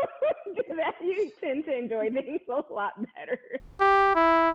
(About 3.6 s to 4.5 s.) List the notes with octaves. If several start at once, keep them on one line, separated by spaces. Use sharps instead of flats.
G4
E4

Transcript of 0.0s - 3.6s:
do that, you tend to enjoy things a lot better.